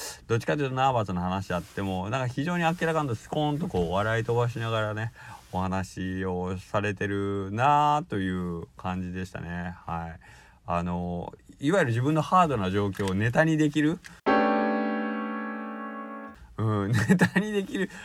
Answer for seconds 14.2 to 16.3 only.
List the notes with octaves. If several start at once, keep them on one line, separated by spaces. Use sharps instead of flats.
A3 B3 C#4 D4 G4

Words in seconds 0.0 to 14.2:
どっちかというとナーバスな話あってもなんか非常に明らかにスコーンとこう笑い飛ばしながらねお話をされてるなという感じでしたね。はい。あのいわゆる自分のハードな状況をネタにできる、